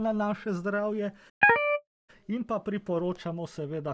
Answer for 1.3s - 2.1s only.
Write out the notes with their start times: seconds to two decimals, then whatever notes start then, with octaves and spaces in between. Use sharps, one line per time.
1.43 G#5
1.49 A#4
1.56 D5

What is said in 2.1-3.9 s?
in pa priporočamo seveda